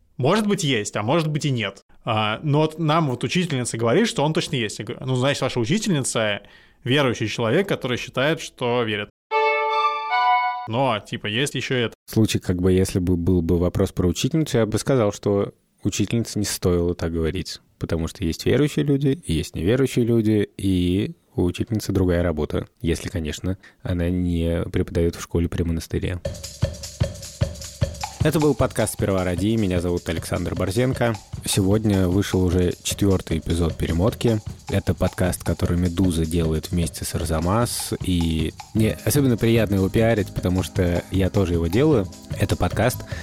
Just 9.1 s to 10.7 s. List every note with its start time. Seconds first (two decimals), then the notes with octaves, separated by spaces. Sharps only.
9.31 A4 D5
9.71 A5 D6
10.10 F#5 B5